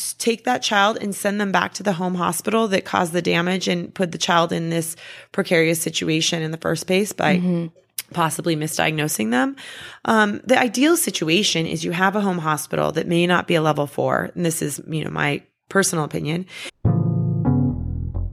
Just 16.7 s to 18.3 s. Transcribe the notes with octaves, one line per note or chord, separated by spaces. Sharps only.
A2 C#3 E3 F3
G2 C#3 B3 C#4
E1
F1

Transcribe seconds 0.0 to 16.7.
take that child and send them back to the home hospital that caused the damage and put the child in this precarious situation in the first place by mm-hmm. possibly misdiagnosing them. Um, the ideal situation is you have a home hospital that may not be a level four. And this is, you know, my personal opinion.